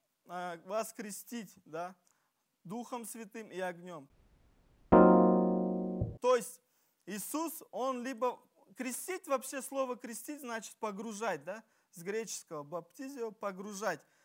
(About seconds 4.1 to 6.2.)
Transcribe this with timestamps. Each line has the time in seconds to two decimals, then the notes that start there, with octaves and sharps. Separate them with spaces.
4.92 F#3 A#3 C4 D#4 F4